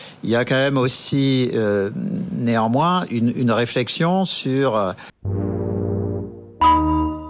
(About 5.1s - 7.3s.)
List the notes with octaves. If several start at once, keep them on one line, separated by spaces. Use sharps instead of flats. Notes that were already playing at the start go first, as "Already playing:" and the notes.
A#1 G2
D#2 D#4 B5 D#6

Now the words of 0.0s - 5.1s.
Il y a quand même aussi, euh, néanmoins, une, une, réflexion sur euh,